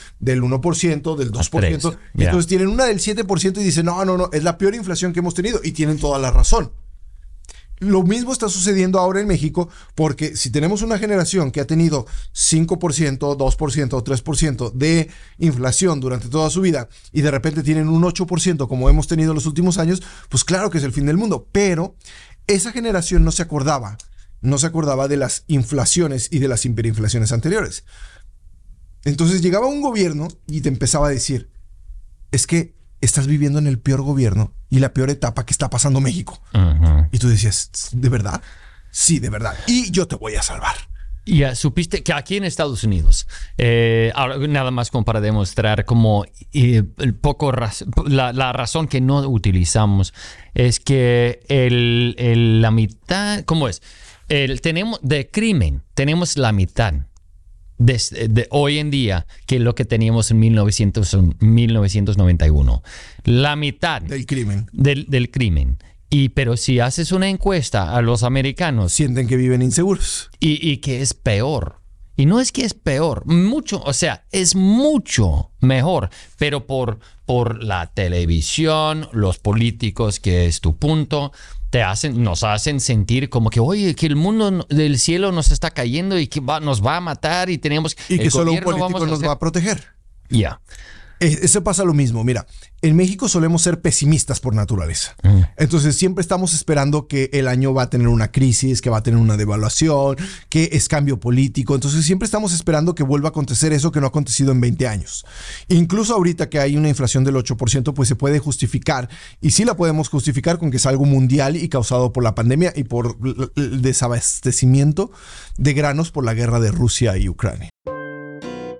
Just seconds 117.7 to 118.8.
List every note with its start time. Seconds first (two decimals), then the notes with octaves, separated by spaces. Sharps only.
117.87 D3 C5
118.42 B1 D#3 B3 F4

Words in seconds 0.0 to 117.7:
del 1%, del 2%. Y entonces tienen una del 7% y dicen, no, no, no, es la peor inflación que hemos tenido y tienen toda la razón. lo mismo está sucediendo ahora en México porque si tenemos una generación que ha tenido 5%, 2% o 3% de inflación durante toda su vida y de repente tienen un 8% como hemos tenido en los últimos años, pues claro que es el fin del mundo. Pero esa generación no se acordaba, no se acordaba de las inflaciones y de las hiperinflaciones anteriores. Entonces llegaba un gobierno y te empezaba a decir, es que estás viviendo en el peor gobierno y la peor etapa que está pasando México. Y tú decías, ¿de verdad? Sí, de verdad. Y yo te voy a salvar. Ya supiste que aquí en Estados Unidos, eh, nada más como para demostrar como el poco la, razón que no utilizamos es que el, la mitad, ¿cómo es? El, tenemos de crimen, tenemos la mitad de, hoy en día que lo que teníamos en 1991. La mitad del crimen. Del, crimen. Y pero si haces una encuesta a los americanos... Sienten que viven inseguros. Y, y que es peor. Y no es que es peor, mucho, o sea, es mucho mejor, pero por, por la televisión, los políticos, que es tu punto, te hacen, nos hacen sentir como que, oye, que el mundo del cielo nos está cayendo y que nos va a matar y tenemos Y que solo un político nos va a proteger. Ya. Eso pasa lo mismo. Mira, en México solemos ser pesimistas por naturaleza. Mm. Entonces siempre estamos esperando que el año va a tener una crisis, que va a tener una devaluación, que es cambio político. Entonces siempre estamos esperando que vuelva a acontecer eso que no ha acontecido en 20 años. Incluso ahorita que hay una inflación del 8%, pues se puede justificar. Y sí la podemos justificar con que es algo mundial y causado por la pandemia y por el desabastecimiento de granos por la guerra de Rusia y Ucrania.